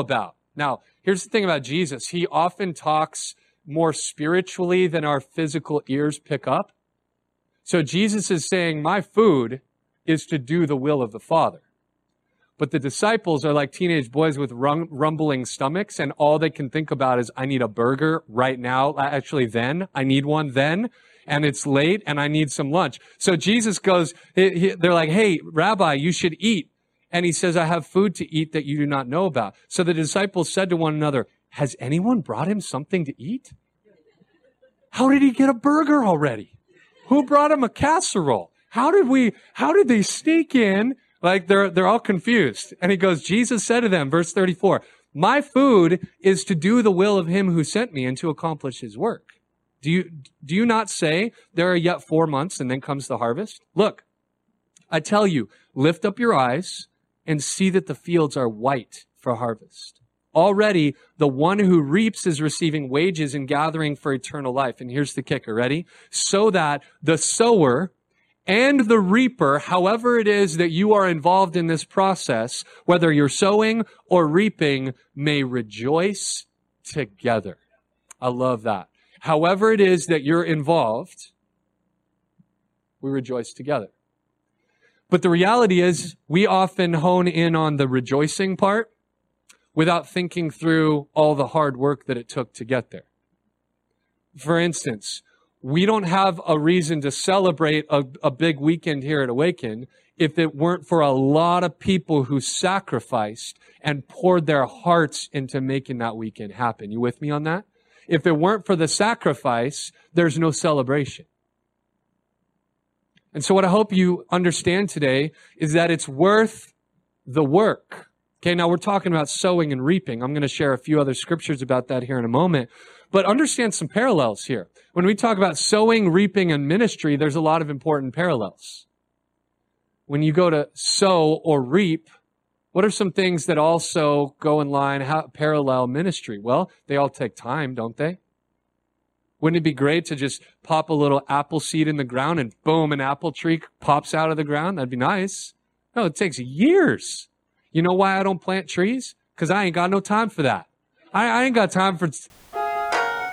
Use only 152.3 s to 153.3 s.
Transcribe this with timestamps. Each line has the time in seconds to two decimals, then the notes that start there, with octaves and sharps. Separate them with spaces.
152.54 G#4 F5
152.92 C#3 A#4 F#5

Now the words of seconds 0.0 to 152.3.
about. Now, Here's the thing about Jesus. He often talks more spiritually than our physical ears pick up. So Jesus is saying, my food is to do the will of the Father. But the disciples are like teenage boys with rumbling stomachs and all they can think about is, I need a burger right now. Actually, then I need one then and it's late and I need some lunch. So Jesus goes, they're like, Hey, rabbi, you should eat. And he says, I have food to eat that you do not know about. So the disciples said to one another, has anyone brought him something to eat? How did he get a burger already? Who brought him a casserole? How did we, how did they sneak in? Like they're, they're all confused. And he goes, Jesus said to them, verse 34, my food is to do the will of him who sent me and to accomplish his work. Do you, do you not say there are yet four months and then comes the harvest? Look, I tell you, lift up your eyes and see that the fields are white for harvest. Already, the one who reaps is receiving wages and gathering for eternal life. And here's the kicker. Ready? So that the sower and the reaper, however it is that you are involved in this process, whether you're sowing or reaping, may rejoice together. I love that. However it is that you're involved, we rejoice together. But the reality is we often hone in on the rejoicing part without thinking through all the hard work that it took to get there. For instance, we don't have a reason to celebrate a, a big weekend here at Awaken if it weren't for a lot of people who sacrificed and poured their hearts into making that weekend happen. You with me on that? If it weren't for the sacrifice, there's no celebration. And so what I hope you understand today is that it's worth the work. Okay, now we're talking about sowing and reaping. I'm going to share a few other scriptures about that here in a moment. But understand some parallels here. When we talk about sowing, reaping, and ministry, there's a lot of important parallels. When you go to sow or reap, what are some things that also go in line, how, parallel ministry? Well, they all take time, don't they? Wouldn't it be great to just pop a little apple seed in the ground and boom, an apple tree pops out of the ground? That'd be nice. No, it takes years. You know why I don't plant trees? Cause I ain't got no time for that. I, I ain't got time for